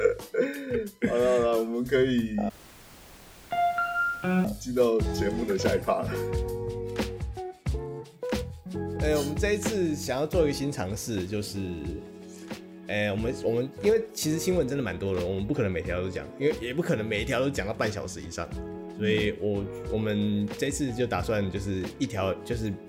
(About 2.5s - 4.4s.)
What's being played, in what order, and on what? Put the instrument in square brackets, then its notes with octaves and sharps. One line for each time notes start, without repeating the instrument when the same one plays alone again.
[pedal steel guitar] F5
F6
F#3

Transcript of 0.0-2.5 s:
好了好了，我们可以